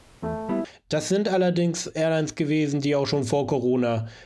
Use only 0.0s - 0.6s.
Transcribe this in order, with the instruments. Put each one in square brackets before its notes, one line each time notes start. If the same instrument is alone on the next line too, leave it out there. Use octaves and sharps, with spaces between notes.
[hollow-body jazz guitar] E2 [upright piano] A3
[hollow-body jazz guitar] G3 B3 [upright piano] E4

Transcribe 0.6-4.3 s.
Das sind allerdings Airlines gewesen, die auch schon vor Corona